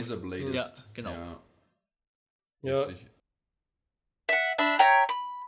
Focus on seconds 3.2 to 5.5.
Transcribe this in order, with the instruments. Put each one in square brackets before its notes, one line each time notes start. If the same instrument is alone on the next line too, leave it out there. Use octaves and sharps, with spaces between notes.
[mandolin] E5 F#5
D4 E5 B5
C#5 E5 G5 A#5
B5